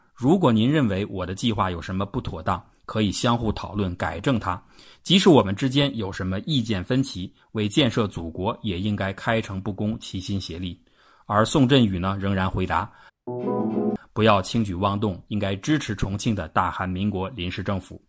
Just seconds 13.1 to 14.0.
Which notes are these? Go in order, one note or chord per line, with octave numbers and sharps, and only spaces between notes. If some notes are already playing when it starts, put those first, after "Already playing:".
B2
G#3 B3
A2
G#3 B3 F4